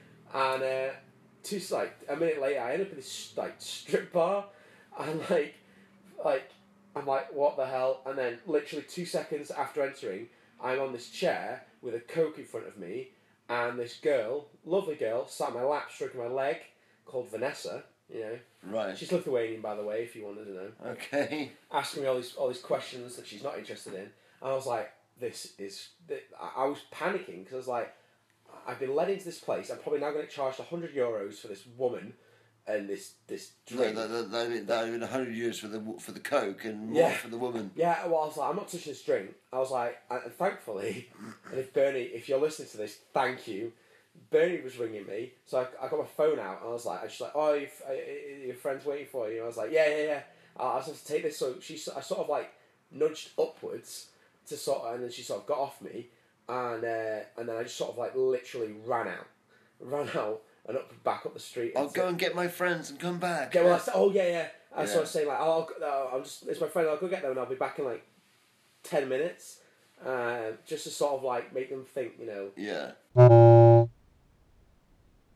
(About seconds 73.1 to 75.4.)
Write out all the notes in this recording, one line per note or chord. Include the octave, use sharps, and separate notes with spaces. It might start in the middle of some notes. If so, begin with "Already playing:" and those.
B2
A#2